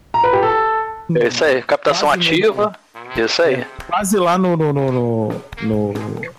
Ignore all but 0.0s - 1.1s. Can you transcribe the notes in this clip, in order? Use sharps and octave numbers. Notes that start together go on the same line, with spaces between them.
A#5
B4
G4
A4